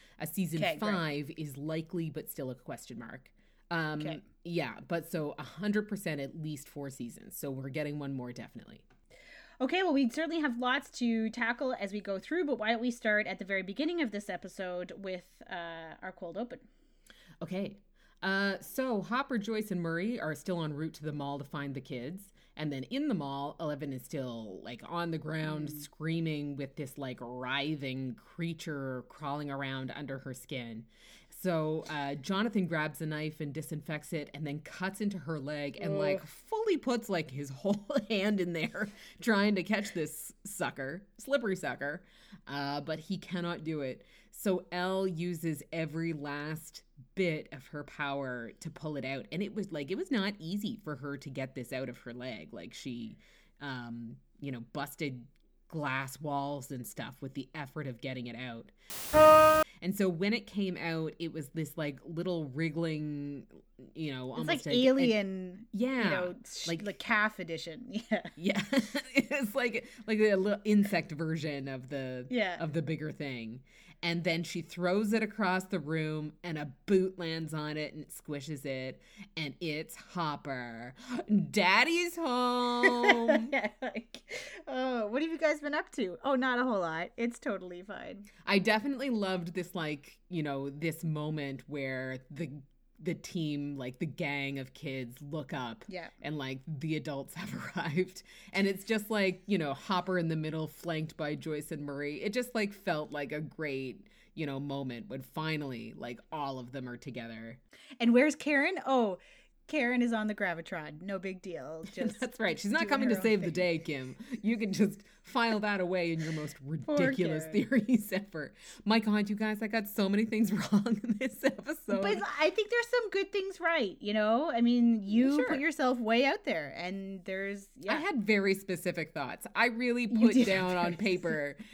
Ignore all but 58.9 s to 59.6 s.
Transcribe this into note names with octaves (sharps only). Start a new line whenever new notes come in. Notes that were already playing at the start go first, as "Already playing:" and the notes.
D#4